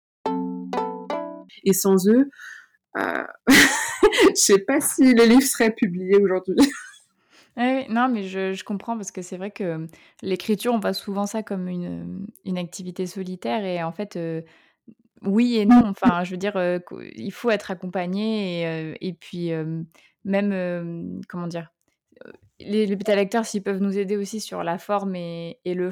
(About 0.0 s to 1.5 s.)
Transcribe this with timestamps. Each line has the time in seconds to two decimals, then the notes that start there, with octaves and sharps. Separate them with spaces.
0.26 F#3 C4 A4
0.73 B3 A4
1.10 D4 E4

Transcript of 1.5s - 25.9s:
Et sans eux, euh, je sais pas si le livre serait publié aujourd'hui. Oui, non, mais je, je comprends parce que c'est vrai que l'écriture, on voit souvent ça comme une, une activité solitaire et en fait, oui et non. Enfin, je veux dire, euh, il faut être accompagné et, euh, et puis euh, même, comment dire, les, les bêta lecteurs s'ils peuvent nous aider aussi sur la forme et, et le